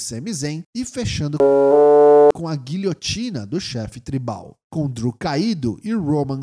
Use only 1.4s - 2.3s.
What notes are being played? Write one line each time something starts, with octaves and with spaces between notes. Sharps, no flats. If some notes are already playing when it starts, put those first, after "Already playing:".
Already playing: C#3
D3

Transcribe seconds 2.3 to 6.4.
com a guilhotina do chefe tribal. Com Drew caído e Roman